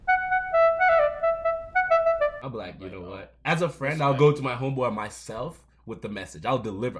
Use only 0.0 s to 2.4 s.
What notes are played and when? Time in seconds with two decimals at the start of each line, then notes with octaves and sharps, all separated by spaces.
0.08 F#5
0.31 F#5
0.53 E5
0.81 F#5
0.89 E5
0.99 D5
1.23 E5
1.45 E5
1.75 F#5
1.91 E5
2.06 E5
2.21 D5